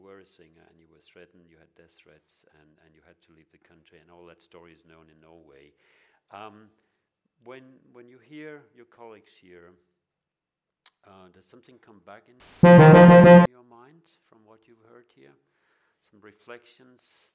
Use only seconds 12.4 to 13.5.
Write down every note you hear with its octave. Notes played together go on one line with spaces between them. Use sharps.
F3
D#3
F3
F3
F3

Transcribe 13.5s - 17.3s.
your mind from what you've heard here? Some reflections